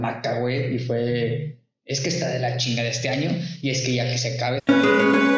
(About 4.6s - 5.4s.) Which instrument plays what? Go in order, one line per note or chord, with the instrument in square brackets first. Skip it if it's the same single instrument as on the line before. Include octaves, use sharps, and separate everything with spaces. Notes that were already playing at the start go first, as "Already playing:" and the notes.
[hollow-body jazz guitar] C#4 [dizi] B4
[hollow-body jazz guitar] G#3
C#4
C#4